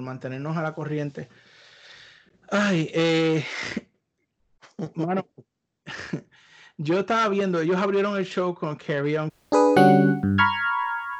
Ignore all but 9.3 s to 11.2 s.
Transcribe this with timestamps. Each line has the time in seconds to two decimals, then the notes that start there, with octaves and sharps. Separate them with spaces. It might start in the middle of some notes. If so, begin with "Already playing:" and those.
9.52 D4 G#4 B4 D#6
9.76 D3 G3 C#4 F#4 F#5
10.23 G2
10.38 A#5 B5 C#6 F6 G#6